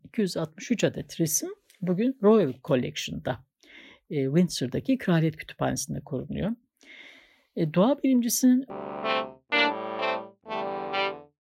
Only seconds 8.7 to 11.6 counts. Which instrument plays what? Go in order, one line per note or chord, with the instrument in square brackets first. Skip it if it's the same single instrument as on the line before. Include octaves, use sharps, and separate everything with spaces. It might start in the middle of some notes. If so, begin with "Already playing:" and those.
Already playing: [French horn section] D2 C3 G3
A3 C4
A2 G3 A#3 D4
A3 C4
E2 D3 G3 A3
G3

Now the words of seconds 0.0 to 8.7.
263 adet resim bugün Royal Collection'da e, Windsor'daki Kraliyet Kütüphanesi'nde korunuyor. E, doğa bilimcisinin